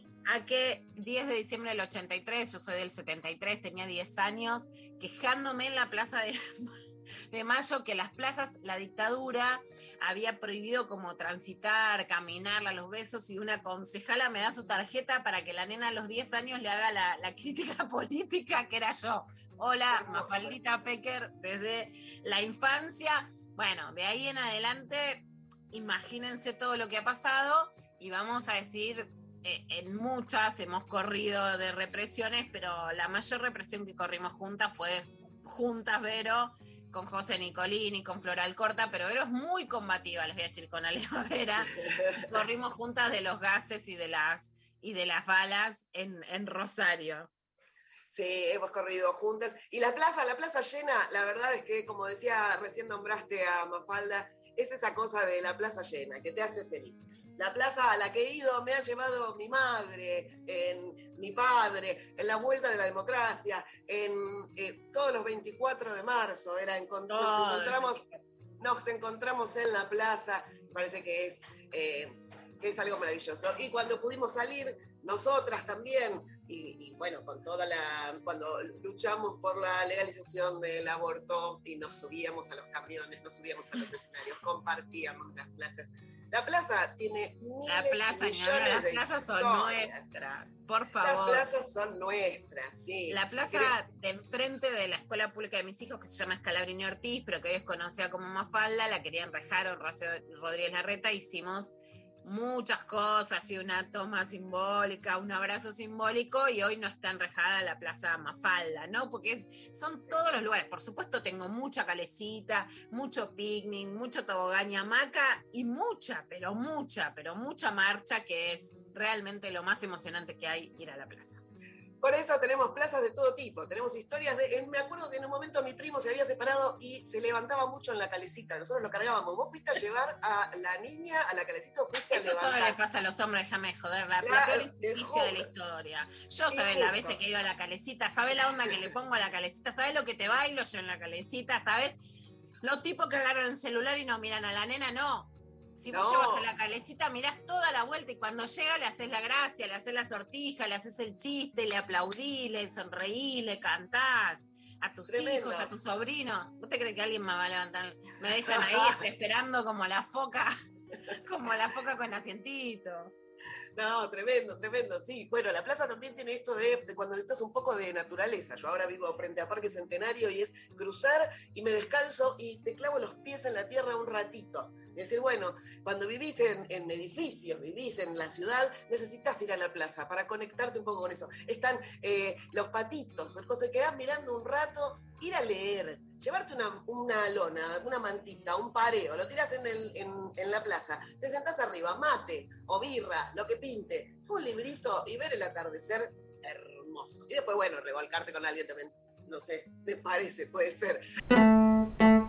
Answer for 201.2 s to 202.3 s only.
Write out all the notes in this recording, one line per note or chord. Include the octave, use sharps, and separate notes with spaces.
B3
A3
A3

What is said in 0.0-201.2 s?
a que 10 de diciembre del 83, yo soy del 73, tenía 10 años, quejándome en la plaza de, de Mayo que las plazas, la dictadura había prohibido como transitar, caminar a los besos y una concejala me da su tarjeta para que la nena a los 10 años le haga la, la crítica política que era yo. Hola. Mafaldita Pecker, desde la infancia. Bueno, de ahí en adelante, imagínense todo lo que ha pasado y vamos a decir eh, en muchas hemos corrido de represiones, pero la mayor represión que corrimos juntas fue juntas, Vero, con José Nicolini, con Floral Corta, pero Vero muy combativa, les voy a decir, con Ale Vera. Corrimos juntas de los gases y de las, y de las balas en, en Rosario. Sí, hemos corrido juntas. Y la plaza, la plaza llena, la verdad es que, como decía, recién nombraste a Mafalda, es esa cosa de la plaza llena, que te hace feliz. La plaza a la que he ido me ha llevado mi madre, en, mi padre, en la vuelta de la democracia, en eh, todos los 24 de marzo, era nos encontramos nos encontramos en la plaza, parece que es, eh, que es algo maravilloso. Y cuando pudimos salir, nosotras también, y, y bueno, con toda la, cuando luchamos por la legalización del aborto y nos subíamos a los camiones, nos subíamos a los escenarios, compartíamos las plazas. La plaza tiene La miles y plaza, millones ñora, las de plazas son nuestras, por Las favor. plazas son nuestras, sí. La plaza de enfrente de la escuela pública de mis hijos, que se llama Escalabrini Ortiz, pero que hoy es conocida como Mafalda, la querían rejar Horacio Rodríguez Larreta, hicimos muchas cosas y una toma simbólica, un abrazo simbólico, y hoy no está enrejada la plaza Mafalda, ¿no? Porque son todos los lugares. Por supuesto, tengo mucha calecita, mucho picnic, mucho tobogán y hamaca, y mucha, pero mucha, pero mucha marcha, que es realmente lo más emocionante que hay ir a la plaza. Por eso tenemos plazas de todo tipo, tenemos historias de... me acuerdo que en un momento mi primo se había separado y se levantaba mucho en la calecita, nosotros lo cargábamos. ¿Vos fuiste a llevar a la niña a la calecita o fuiste a Eso solo le pasa a los hombres, déjame de joder, la, la peor de injusticia de la historia. Yo, ¿sabes? La justo. veces que he ido a la calecita, ¿sabes la onda que le pongo a la calecita? ¿Sabes lo que te bailo yo en la calecita? ¿Sabes? Los tipos que agarran el celular y no miran a la nena, no. Si vos No. llevas a la calecita, mirás toda la vuelta y cuando llega le haces la gracia, le haces la sortija, le haces el chiste, le aplaudís, le sonreís, le cantás a tus Tremendo. hijos, a tus sobrinos. ¿Vos te crees que alguien me va a levantar? Me dejan ahí esperando como la foca, como la foca con asientito. No, tremendo, tremendo, sí. Bueno, la plaza también tiene esto de, de cuando necesitas un poco de naturaleza. Yo ahora vivo frente a Parque Centenario y es cruzar y me descalzo y te clavo los pies en la tierra un ratito. Decir, bueno, cuando vivís en, edificios, vivís en la ciudad, necesitas ir a la plaza para conectarte un poco con eso. Están eh, los patitos, el coso, quedás mirando un rato, ir a leer, llevarte una, lona, una mantita, un pareo, lo tiras en, el- en- en la plaza, te sentás arriba, mate o birra, lo que pinte, un librito y ver el atardecer hermoso. Y después, bueno, revolcarte con alguien también no sé, me parece, puede ser.